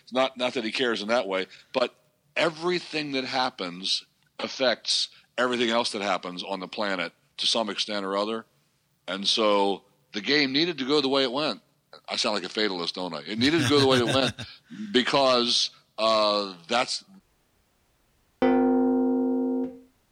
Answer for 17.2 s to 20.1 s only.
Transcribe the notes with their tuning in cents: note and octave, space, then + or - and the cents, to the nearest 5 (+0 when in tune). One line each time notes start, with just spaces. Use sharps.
C4 -25 F4 +25 A#4 +0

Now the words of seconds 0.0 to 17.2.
It's not not that he cares in that way, but everything that happens affects everything else that happens on the planet to some extent or other. And so the game needed to go the way it went. I sound like a fatalist, don't I? It needed to go the way it went because uh, that's